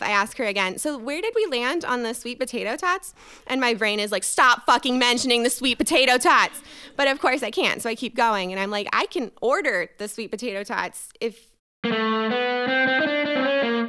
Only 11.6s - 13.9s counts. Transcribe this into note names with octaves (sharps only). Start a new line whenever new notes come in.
A#3
A3
B3
C4
C4
D#4
D4
D4
C4
C#4
A#3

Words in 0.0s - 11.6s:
I ask her again, so where did we land on the sweet potato tots? And my brain is like, stop fucking mentioning the sweet potato tots. But of course I can't. So I keep going and I'm like, I can order the sweet potato tots if